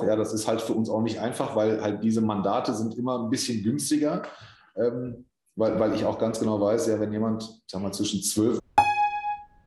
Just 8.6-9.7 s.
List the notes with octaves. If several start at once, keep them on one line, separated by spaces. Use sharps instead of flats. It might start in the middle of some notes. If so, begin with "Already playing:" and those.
G#5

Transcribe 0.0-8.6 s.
Ja, das ist halt für uns auch nicht einfach, weil halt diese Mandate sind immer ein bisschen günstiger. Ähm, weil, weil ich auch ganz genau weiß, ja, wenn jemand, sag mal, zwischen 12